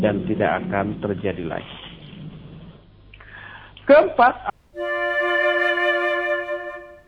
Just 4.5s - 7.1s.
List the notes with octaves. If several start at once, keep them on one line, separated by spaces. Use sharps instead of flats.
F4 D5